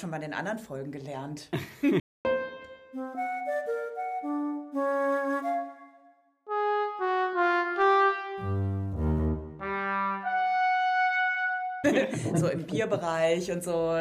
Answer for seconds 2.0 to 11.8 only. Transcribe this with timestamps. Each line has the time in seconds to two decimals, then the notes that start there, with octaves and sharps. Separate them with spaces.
2.25 C5
2.93 C4
3.16 F#5
3.46 D5
3.67 A#4
3.96 F#5
4.23 D4
4.73 C#4
5.43 F5
6.49 G#4
7.01 F#4
7.35 F4
7.79 G4
8.40 G2
8.96 D#2
9.61 G3
10.24 F#5